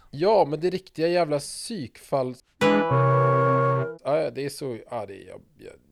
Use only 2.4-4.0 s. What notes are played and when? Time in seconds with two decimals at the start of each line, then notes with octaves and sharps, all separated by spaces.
2.61 E3 G#3 D4 B4
2.91 C3 A#4 C#5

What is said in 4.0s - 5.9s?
Ja, det är så... Ja, det är, jag, jag,